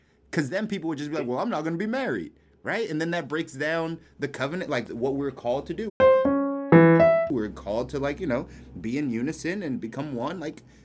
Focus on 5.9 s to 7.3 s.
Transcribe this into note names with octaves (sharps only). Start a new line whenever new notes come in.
C5
C#4
E3
E5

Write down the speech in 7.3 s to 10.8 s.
We're called to like, you know, be in unison and become one. Like